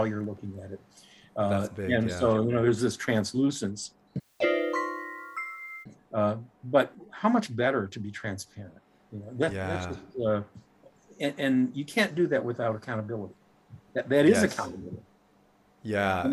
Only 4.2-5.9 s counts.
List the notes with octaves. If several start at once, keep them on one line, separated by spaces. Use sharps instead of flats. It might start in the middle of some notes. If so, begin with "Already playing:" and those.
D#4 F4 B4 C5 D5 E5
C6 C#6 F6 A#6 B6
E6 C7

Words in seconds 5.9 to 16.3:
uh, but how much better to be transparent you know that, yeah. that's just, uh, and, and, you can't do that without accountability that, that is yes. accountability Yeah,